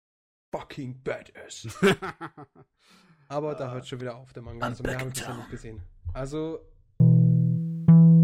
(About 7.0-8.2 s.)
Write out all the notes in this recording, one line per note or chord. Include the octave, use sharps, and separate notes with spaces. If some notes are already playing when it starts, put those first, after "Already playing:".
Already playing: B2 E3
E3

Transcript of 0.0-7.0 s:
fucking badass. Aber da hört schon wieder auf der Manga. Also mehr habe ich bisher nicht gesehen. Also